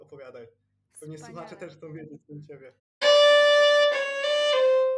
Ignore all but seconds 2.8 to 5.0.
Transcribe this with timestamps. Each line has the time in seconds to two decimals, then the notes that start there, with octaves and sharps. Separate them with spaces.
3.02 D5
3.93 C#5
4.23 D5
4.53 C5